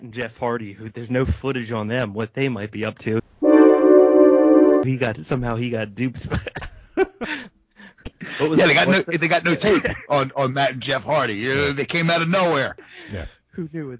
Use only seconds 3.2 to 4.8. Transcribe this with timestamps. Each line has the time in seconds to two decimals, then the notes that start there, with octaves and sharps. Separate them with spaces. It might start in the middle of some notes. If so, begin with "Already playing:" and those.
3.42 D4 D#4 F#4 A4 C5 D5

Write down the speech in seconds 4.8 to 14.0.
He got somehow he got duped. what was Yeah, they got no what's they got no tape on, on Matt and Jeff Hardy. You know, they came out of nowhere. Yeah. Who knew what